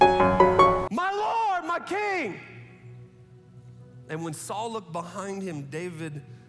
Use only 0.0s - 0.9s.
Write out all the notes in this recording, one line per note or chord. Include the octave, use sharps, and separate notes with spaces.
F#3 G#5
F#2
F#3 B5
F#3 C#6